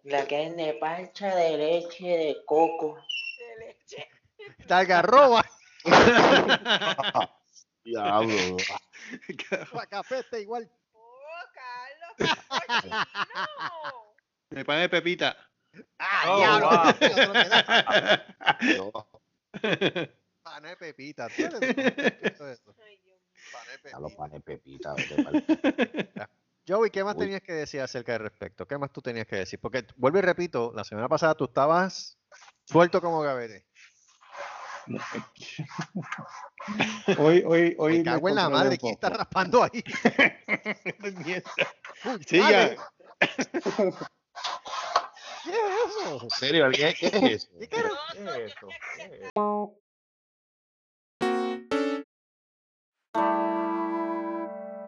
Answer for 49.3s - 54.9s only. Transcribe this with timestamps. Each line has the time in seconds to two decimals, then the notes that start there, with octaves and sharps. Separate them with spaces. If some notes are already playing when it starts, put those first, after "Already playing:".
49.36 G#3
51.21 A#3 C4 F#4
51.71 C#4 D4 A4
53.14 G3 A3 E4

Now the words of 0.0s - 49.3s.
¿La quieren de pancha, de leche, de coco? Está algarroba. Diablo. Cafete igual. Me pone Pepita. Ah, Oh, diablo. wow. Dios, Pana de pepita. ¿tú eres- qué es eso? Pana de Ya lo pepita. panes pepita. vete pa'l- Joey, ¿qué más Uy. tenías que decir acerca del respecto? ¿Qué más tú tenías que decir? Porque, vuelvo y repito, la semana pasada tú estabas suelto como gavete. Hoy, hoy, hoy. Me cago en la madre, ¿quién está raspando ahí? Sí, ya. ¿Qué es eso? ¿En serio? ¿Qué, qué es eso? ¿Qué? ¿Qué es eso? ¿Qué es eso?